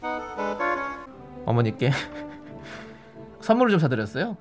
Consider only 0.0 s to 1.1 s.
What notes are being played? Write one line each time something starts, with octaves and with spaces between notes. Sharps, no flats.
B3 D#4 F#5
A4
G#3 D4 A4 B4
D4 F4 C#5
C#4 C#5